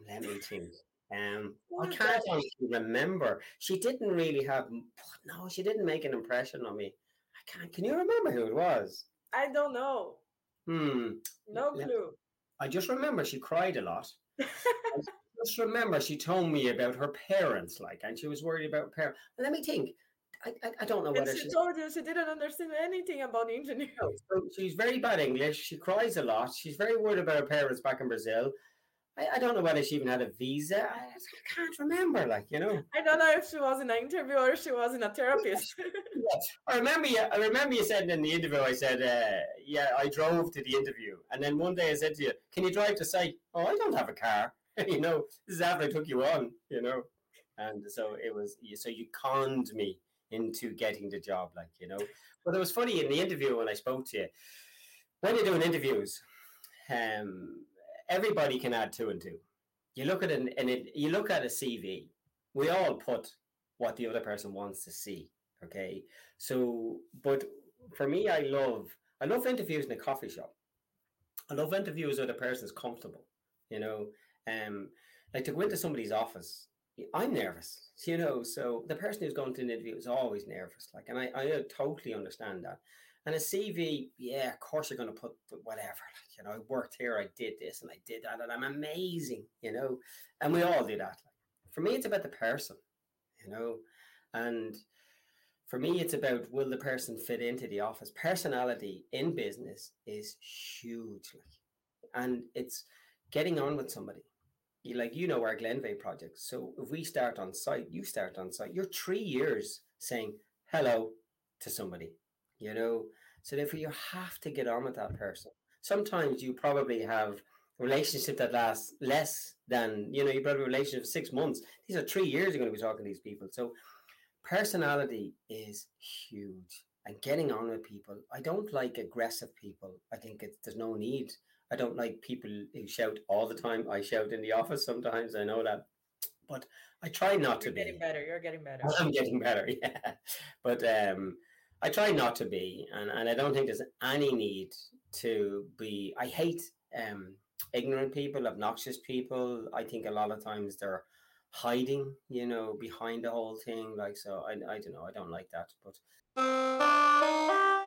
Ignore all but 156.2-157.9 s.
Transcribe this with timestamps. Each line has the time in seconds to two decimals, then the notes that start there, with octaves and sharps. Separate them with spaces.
156.37 C4
156.80 D4
157.21 D#4
157.49 G4